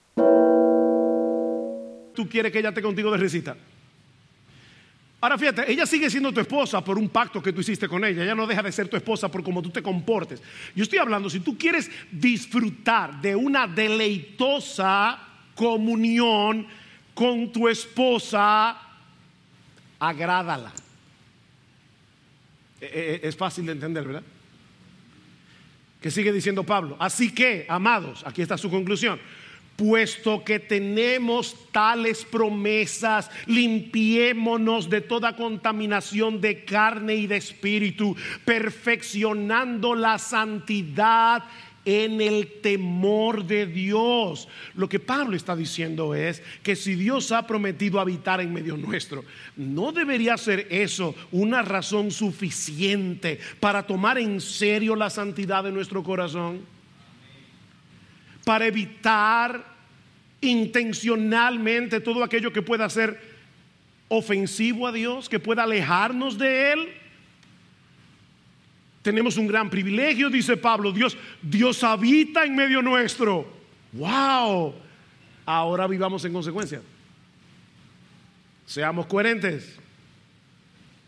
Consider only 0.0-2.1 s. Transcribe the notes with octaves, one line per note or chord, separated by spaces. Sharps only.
A#3 E4 B4 C#5 E5 G5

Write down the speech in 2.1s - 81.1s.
tú quieres que ella esté contigo de risita. Ahora fíjate, ella sigue siendo tu esposa por un pacto que tú hiciste con ella. Ella no deja de ser tu esposa por cómo tú te comportes. Yo estoy hablando, si tú quieres disfrutar de una deleitosa comunión con tu esposa, agrádala. E, e, e, es fácil de entender, ¿verdad? Que sigue diciendo Pablo. Así que, amados, aquí está su conclusión. Puesto que tenemos tales promesas, limpiémonos de toda contaminación de carne y de espíritu, perfeccionando la santidad en el temor de Dios. Lo que Pablo está diciendo es que si Dios ha prometido habitar en medio nuestro, no debería ser eso una razón suficiente para tomar en serio la santidad de nuestro corazón, para evitar intencionalmente todo aquello que pueda ser ofensivo a Dios, que pueda alejarnos de Él. Tenemos un gran privilegio, dice Pablo. Dios, Dios habita en medio nuestro. ¡Wow! Ahora vivamos en consecuencia. Seamos coherentes.